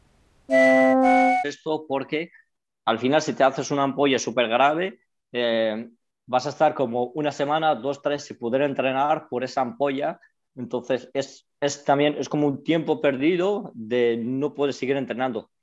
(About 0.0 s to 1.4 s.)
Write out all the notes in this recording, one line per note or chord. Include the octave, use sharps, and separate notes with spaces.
C4 E5
F#5